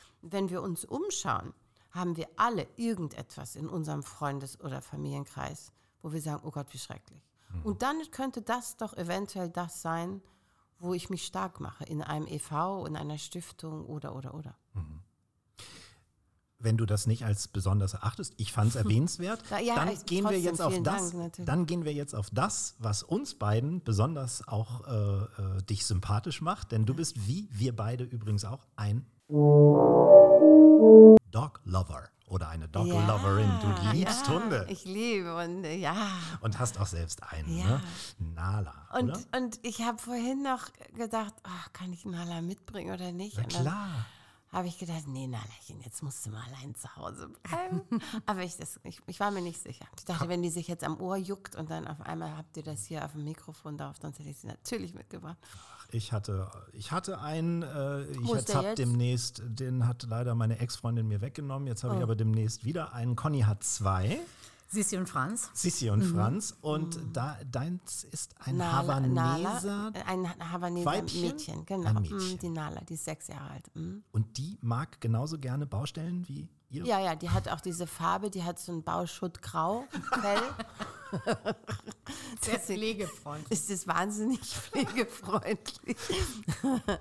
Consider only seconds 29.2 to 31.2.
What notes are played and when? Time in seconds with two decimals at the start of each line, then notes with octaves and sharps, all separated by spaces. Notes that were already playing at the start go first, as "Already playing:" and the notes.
29.33 D3
29.71 B1
30.05 D5
30.41 D#4
30.79 A3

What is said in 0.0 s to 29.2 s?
wenn wir uns umschauen, haben wir alle irgendetwas in unserem Freundes- oder Familienkreis, wo wir sagen, oh Gott, wie schrecklich. Und dann könnte das doch eventuell das sein, wo ich mich stark mache, in einem EV, in einer Stiftung oder, oder, oder. Wenn du das nicht als besonders erachtest, ich fand es erwähnenswert, Ja, ja, dann gehen wir jetzt auf das, Dank, dann gehen wir jetzt auf das, was uns beiden besonders auch äh, äh, dich sympathisch macht, denn du bist wie wir beide übrigens auch ein